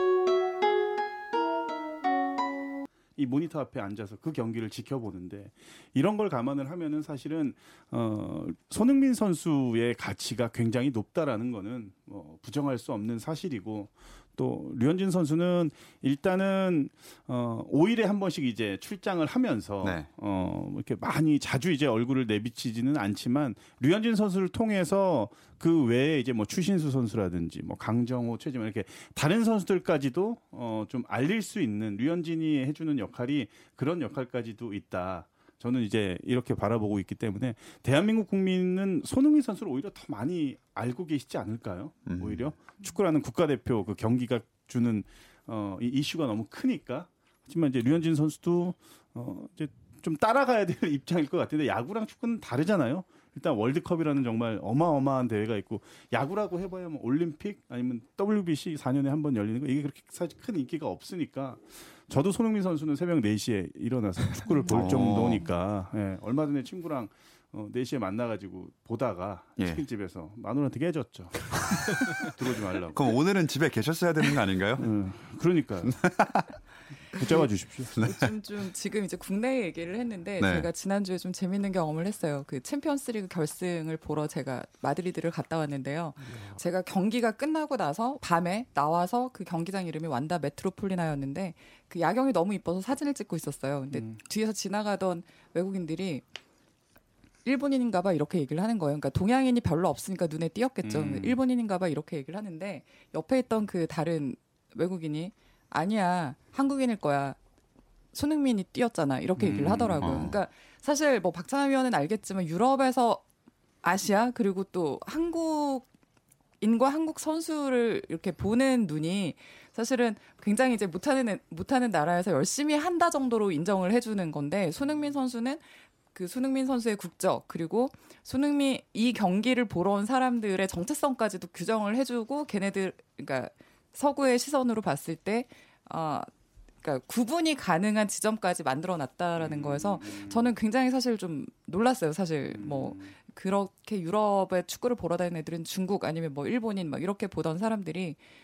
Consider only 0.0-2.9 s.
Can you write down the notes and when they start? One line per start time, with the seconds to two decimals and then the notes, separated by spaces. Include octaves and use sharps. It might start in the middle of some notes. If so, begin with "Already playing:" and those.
Already playing: F#4 C#5
0.27 E5
0.62 G#4
0.98 G#5
1.33 E4 A#4
1.68 D#4 E5
2.04 C#4 F#4
2.38 B5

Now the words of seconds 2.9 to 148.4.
이 모니터 앞에 앉아서 그 경기를 지켜보는데 이런 걸 감안을 하면은 사실은 어 손흥민 선수의 가치가 굉장히 높다라는 거는 뭐 부정할 수 없는 사실이고 또 류현진 선수는 일단은 어 5일에 한 번씩 이제 출장을 하면서 네. 어 이렇게 많이 자주 이제 얼굴을 내비치지는 않지만 류현진 선수를 통해서 그 외에 이제 뭐 추신수 선수라든지 뭐 강정호, 최지만 이렇게 다른 선수들까지도 어좀 알릴 수 있는 류현진이 해주는 역할이 그런 역할까지도 있다. 저는 이제 이렇게 바라보고 있기 때문에 대한민국 국민은 손흥민 선수를 오히려 더 많이 알고 계시지 않을까요? 음. 오히려 축구라는 국가대표 그 경기가 주는 어, 이 이슈가 너무 크니까. 하지만 이제 류현진 선수도 어, 이제 좀 따라가야 될 입장일 것 같은데 야구랑 축구는 다르잖아요. 일단 월드컵이라는 정말 어마어마한 대회가 있고 야구라고 해봐야 뭐 올림픽 아니면 WBC 4년에 한 번 열리는 거 이게 그렇게 사실 큰 인기가 없으니까 저도 손흥민 선수는 새벽 4시에 일어나서 축구를 볼 어. 정도니까 예, 얼마 전에 친구랑 어, 4시에 만나가지고 보다가 예. 치킨집에서 마누라한테 깨졌죠. 들어오지 말라고. 그럼 오늘은 집에 계셨어야 되는 거 아닌가요? 음, 그러니까 붙잡아 주십시오. 요즘 좀 지금 이제 국내 얘기를 했는데 네. 제가 지난주에 좀 재밌는 경험을 했어요. 그 챔피언스리그 결승을 보러 제가 마드리드를 갔다 왔는데요. 제가 경기가 끝나고 나서 밤에 나와서 그 경기장 이름이 완다 메트로폴리나였는데 그 야경이 너무 이뻐서 사진을 찍고 있었어요. 근데 음. 뒤에서 지나가던 외국인들이 일본인인가 봐 이렇게 얘기를 하는 거예요. 그러니까 동양인이 별로 없으니까 눈에 띄었겠죠. 음. 일본인인가 봐 이렇게 얘기를 하는데 옆에 있던 그 다른 외국인이 아니야 한국인일 거야. 손흥민이 뛰었잖아 이렇게 얘기를 음, 하더라고요. 어. 그러니까 사실 뭐 박찬하 위원은 알겠지만 유럽에서 아시아 그리고 또 한국 인과 한국 선수를 이렇게 보는 눈이 사실은 굉장히 이제 못하는 애- 못하는 나라에서 열심히 한다 정도로 인정을 해주는 건데 손흥민 선수는 그 손흥민 선수의 국적 그리고 손흥민 이 경기를 보러 온 사람들의 정체성까지도 규정을 해주고 걔네들 그러니까 서구의 시선으로 봤을 때 어, 그러니까 구분이 가능한 지점까지 만들어 놨다라는 거에서 저는 굉장히 사실 좀 놀랐어요. 사실 뭐 그렇게 유럽의 축구를 보러 다니는 애들은 중국 아니면 뭐 일본인 막 이렇게 보던 사람들이